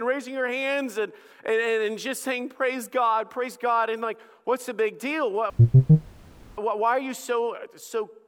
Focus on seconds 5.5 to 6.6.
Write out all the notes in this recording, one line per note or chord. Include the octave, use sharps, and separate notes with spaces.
A#2
C3
D#3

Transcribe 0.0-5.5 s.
and raising your hands and, and, and just saying, Praise God, praise God. And like, what's the big deal? Why,